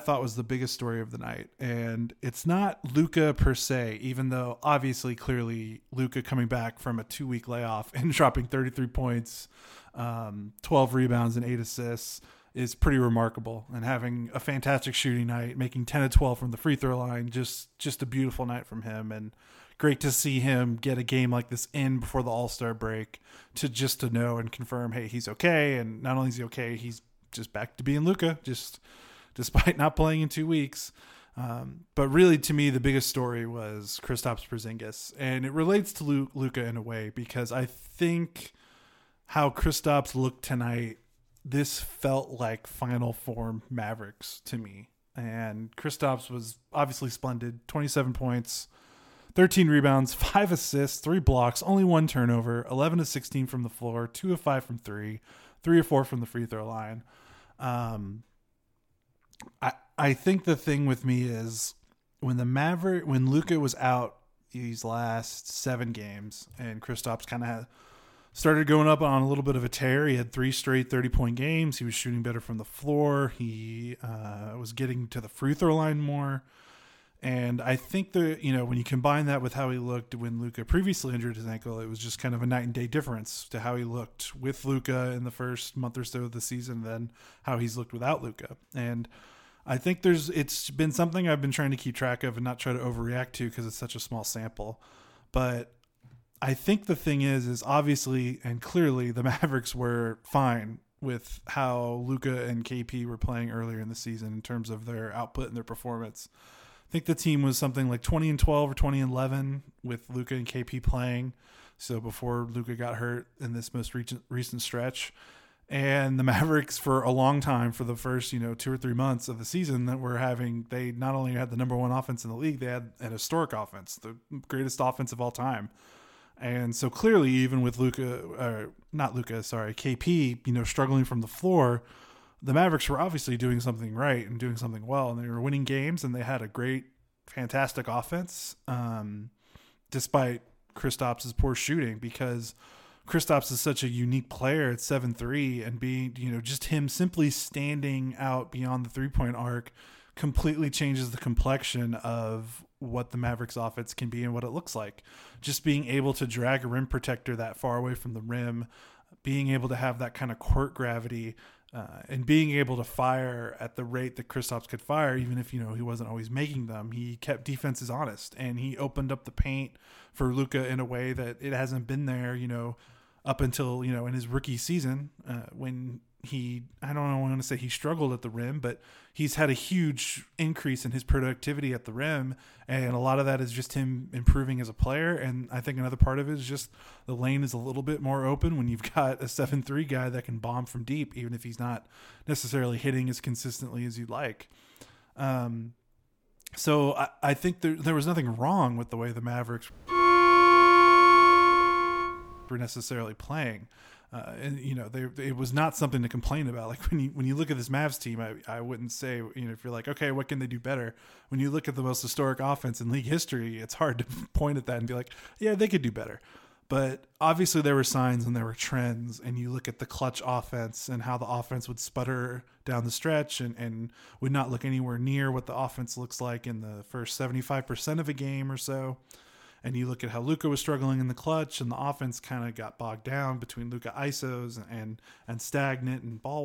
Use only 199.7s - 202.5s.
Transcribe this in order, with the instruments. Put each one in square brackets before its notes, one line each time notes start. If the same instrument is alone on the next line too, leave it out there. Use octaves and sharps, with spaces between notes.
[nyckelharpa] F4 C#6